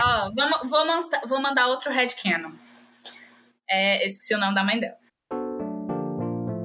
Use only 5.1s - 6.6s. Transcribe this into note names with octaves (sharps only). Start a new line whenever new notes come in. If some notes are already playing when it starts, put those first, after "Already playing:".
B3 D4 F#4 A4 C5
F#3 A3 D4
D3 F3 A#3 D4 G4
A#2 F3 A#3 D4 F4
A2 F3 A3